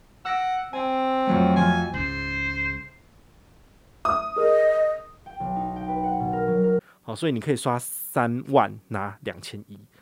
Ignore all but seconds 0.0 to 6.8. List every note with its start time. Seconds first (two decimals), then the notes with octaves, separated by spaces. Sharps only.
0.25 F#5 E6 A#6 D7
0.73 C4 G#5
1.27 F2 F#3 A3
1.56 F3 G#5
1.93 C#2 G#2 C5
4.05 E5 D#6
4.36 G#4 A#4 D#5
5.26 G5
5.40 B1
5.56 D#4
5.76 G5
5.88 B4
6.04 F#5
6.20 B2
6.33 A#4
6.48 F#3
6.64 A#4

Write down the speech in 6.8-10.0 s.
好，所以你可以刷三万拿两千一，